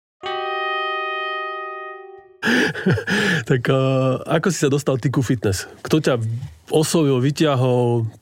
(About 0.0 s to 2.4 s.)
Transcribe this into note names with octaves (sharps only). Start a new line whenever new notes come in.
F#4 G4 D#5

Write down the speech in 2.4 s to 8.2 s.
tak uh, ako si sa dostal ty ku fitness? Kto ťa oslovil, vyťahol